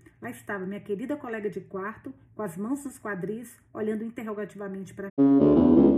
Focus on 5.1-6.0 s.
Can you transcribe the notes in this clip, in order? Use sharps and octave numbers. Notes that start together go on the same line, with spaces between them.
C#3
D2
E2
C#2